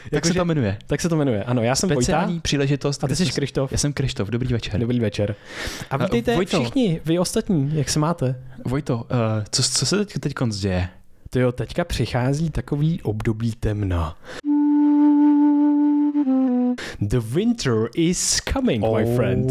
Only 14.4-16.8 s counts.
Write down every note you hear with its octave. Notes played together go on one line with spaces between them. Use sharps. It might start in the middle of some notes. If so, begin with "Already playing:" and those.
D4
D4
C4
B3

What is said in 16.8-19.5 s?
The winter is coming, my friend.